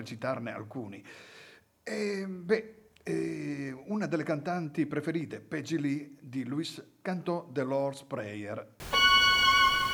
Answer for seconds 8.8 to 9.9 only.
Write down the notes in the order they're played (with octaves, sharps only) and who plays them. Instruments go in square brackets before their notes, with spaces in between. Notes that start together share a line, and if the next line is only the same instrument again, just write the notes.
[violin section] C#6 F#6